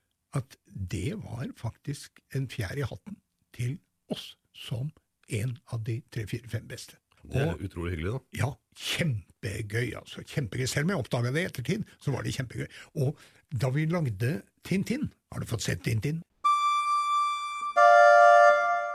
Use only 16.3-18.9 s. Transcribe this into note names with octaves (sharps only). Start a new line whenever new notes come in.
D6
D5 F5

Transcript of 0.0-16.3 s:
at det var faktisk en fjær i hatten til oss som en av de tre, fire, fem beste. Det er utrolig hyggelig, da. Ja, kjempegøy, altså. Kjempegøy. Selv om jeg oppdaga det i ettertid, så var det kjempegøy. Og da vi lagde Tintin Har du fått sett Tintin?